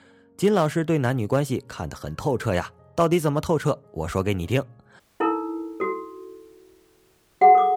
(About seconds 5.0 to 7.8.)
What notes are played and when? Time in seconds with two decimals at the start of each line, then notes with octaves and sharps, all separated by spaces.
5.20 D#4 E4 A4 A#4
5.80 F#4 A4
7.41 F#4 G#4 F#5
7.55 A4 D6